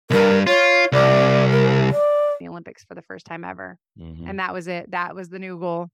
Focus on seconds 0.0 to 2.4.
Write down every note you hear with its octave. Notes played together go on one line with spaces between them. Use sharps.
B1 G2 A#4
F4 C#5
C2 D5
A#4
D5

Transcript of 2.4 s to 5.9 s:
the Olympics for the first time ever, mm-hmm. and that was it. That was the new goal.